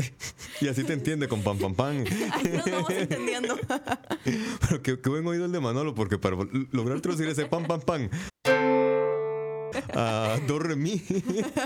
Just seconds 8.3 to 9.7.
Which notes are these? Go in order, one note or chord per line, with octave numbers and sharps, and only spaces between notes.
D3 A3 C4